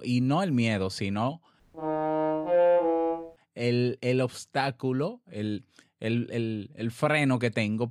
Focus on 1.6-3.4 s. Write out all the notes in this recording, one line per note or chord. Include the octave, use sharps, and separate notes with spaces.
D#3
F3
E3